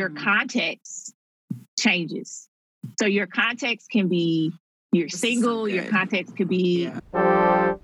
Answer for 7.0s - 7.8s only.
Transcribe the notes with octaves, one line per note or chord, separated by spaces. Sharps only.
F3 G3 D4 G4 A4 C5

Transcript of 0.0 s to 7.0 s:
Your context changes. So your context can be, you're This single, so your context could be Yeah.